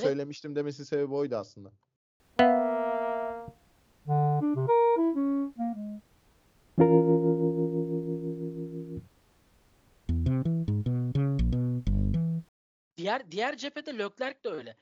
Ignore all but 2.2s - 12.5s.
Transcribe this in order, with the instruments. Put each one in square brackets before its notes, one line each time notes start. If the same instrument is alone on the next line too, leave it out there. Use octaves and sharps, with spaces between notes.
[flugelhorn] A#3 [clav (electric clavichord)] B3 [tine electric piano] E5 [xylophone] F5
[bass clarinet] D3
D4
C3
A#4
E4
C#4
A#3
G#3
[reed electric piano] E3 C#4 F4 A#4
[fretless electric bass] E2
C3
E3
G#2
B2
C#3
A#1
B2
G1
E3